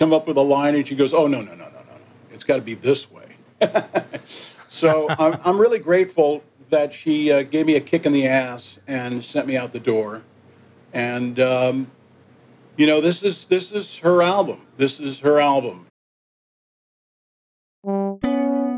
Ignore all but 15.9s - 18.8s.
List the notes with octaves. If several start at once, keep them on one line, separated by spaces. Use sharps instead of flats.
G3
B3 C#4